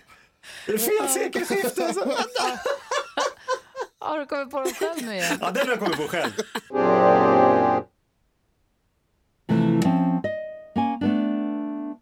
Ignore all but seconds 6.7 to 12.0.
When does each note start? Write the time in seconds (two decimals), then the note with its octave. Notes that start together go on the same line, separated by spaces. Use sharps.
6.71 F#2 A#2 C4 D4 G4 G#4
9.49 C3 E3 F3 A3
9.84 F3 C4 C#4 E5
10.24 D#5
10.76 A#3 C#4 G#5
11.01 A3 B3 D4